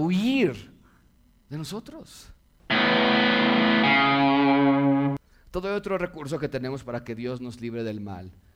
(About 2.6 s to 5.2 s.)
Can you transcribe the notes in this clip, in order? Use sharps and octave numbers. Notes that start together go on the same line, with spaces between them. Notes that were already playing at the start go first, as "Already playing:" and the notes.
A2 B3
C#3